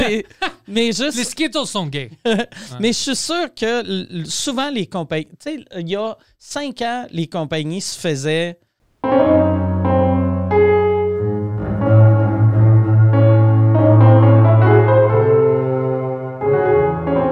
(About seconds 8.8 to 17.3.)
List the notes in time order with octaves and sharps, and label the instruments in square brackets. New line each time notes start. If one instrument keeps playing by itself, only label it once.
[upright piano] C4
C#4
[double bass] F#2 [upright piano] D#4
[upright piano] C4
G#4
[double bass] G#2
G#2
[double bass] A2 [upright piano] C#4
[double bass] A2
A2
A2
[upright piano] C#4
D#4
[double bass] A2 [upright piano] C#4
[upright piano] C4
C#4
E4
F#4
G#4
C5
[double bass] C3 [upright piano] A4
[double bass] C#3 [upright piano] G#4
[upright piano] F#4
G#4
[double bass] E2
[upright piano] C#4
C4